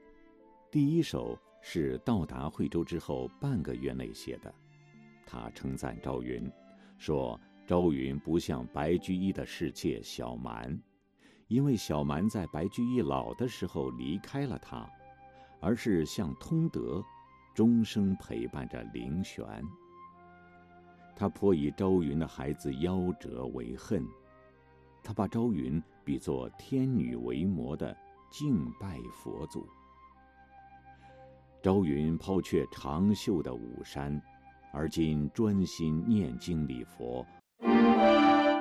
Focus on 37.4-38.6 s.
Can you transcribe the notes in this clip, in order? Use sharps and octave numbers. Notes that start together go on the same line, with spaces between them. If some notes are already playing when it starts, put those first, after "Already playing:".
A3 A#3 D4 F4 G4
D4 E4 D5 G5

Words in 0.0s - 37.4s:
第一首。是到达惠州之后半个月内写的。他称赞朝云，说朝云不像白居易的侍妾小蛮，因为小蛮在白居易老的时候离开了他，而是像通德，终生陪伴着林玄。他颇以朝云的孩子夭折为恨，他把朝云比作天女为魔的敬拜佛祖。朝云抛却长袖的武山，而今专心念经礼佛，